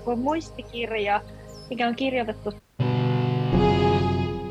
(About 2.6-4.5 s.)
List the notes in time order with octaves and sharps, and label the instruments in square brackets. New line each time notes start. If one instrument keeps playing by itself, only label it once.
[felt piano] B2 [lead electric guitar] D3 G3
[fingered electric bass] F#1 C3 F#3 [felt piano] F3 [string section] G#4